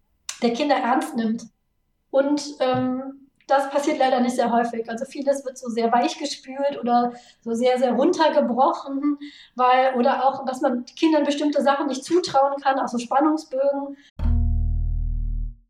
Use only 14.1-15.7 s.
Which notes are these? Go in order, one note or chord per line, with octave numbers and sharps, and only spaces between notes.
D#1 A#3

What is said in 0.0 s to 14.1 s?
der Kinder ernst nimmt. Und ähm, das passiert leider nicht sehr häufig. Also vieles wird so sehr weich gespült oder so sehr, sehr runtergebrochen, weil, oder auch, dass man Kindern bestimmte Sachen nicht zutrauen kann, auch so Spannungsbögen.